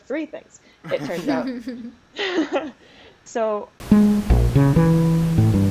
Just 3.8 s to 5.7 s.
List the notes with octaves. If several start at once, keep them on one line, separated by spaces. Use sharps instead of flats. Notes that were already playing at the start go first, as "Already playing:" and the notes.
G#3
A#1
C#3
E3
A2
G2